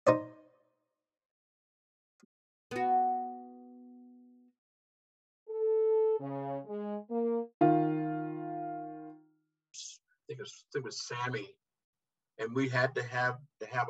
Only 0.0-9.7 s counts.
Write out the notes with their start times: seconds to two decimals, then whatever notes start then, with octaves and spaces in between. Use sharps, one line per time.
0.07 D#4 C5 D5
2.71 B3 F#4
5.48 A4
6.20 C#3
6.65 G#3
7.10 A#3
7.61 D#3 F4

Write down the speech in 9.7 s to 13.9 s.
I think it was, I think it was Sammy, and we had to have to have